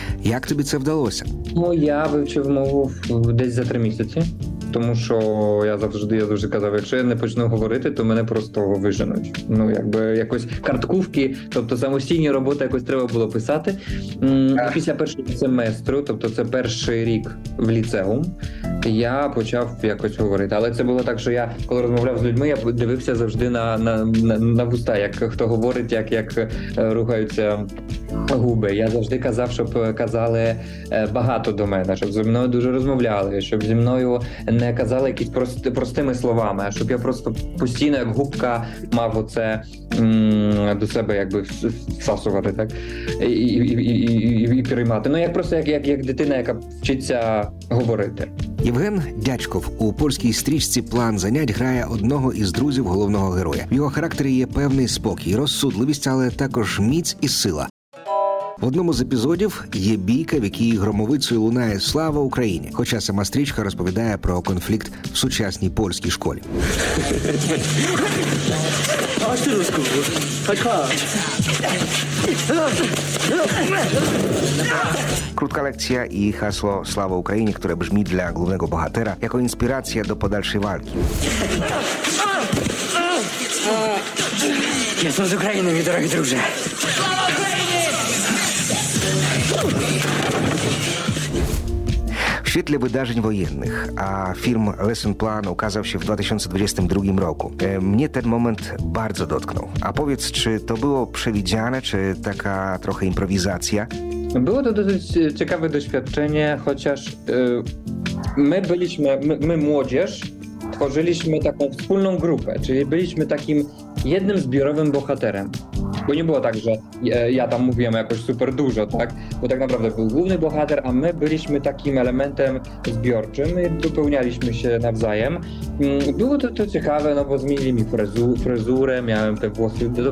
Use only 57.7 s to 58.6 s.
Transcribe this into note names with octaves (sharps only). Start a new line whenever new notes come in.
E3 C#4
G3 D4 E4 D#5 G5 B5
E3 G#3 E4